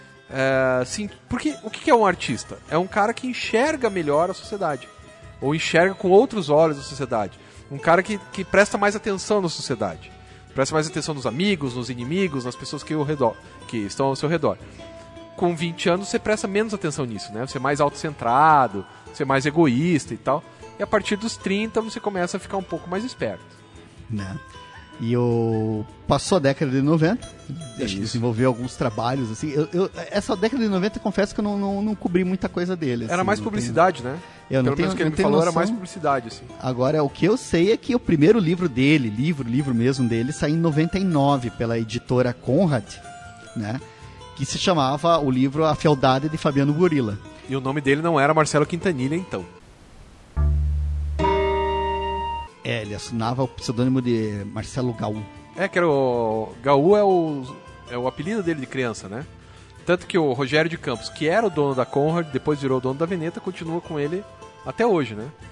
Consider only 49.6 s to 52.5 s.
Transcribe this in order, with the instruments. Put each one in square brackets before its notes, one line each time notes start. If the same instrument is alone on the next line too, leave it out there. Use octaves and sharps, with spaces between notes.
[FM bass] D2
[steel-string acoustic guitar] G3 [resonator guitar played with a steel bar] D#4 [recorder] A#5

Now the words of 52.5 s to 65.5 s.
É, ele assinava o pseudônimo de Marcelo Gaú. É, que era o. Gaú é o, é o apelido dele de criança, né? Tanto que o Rogério de Campos, que era o dono da Conrad, depois virou o dono da Veneta, continua com ele até hoje, né?